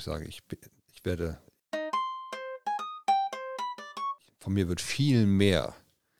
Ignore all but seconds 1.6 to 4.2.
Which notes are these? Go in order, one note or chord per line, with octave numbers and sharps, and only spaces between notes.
D#4
C6
C5
G#5
D#6
G5
C5
B5
D5
C#6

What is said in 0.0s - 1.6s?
Ich sage, ich, ich werde,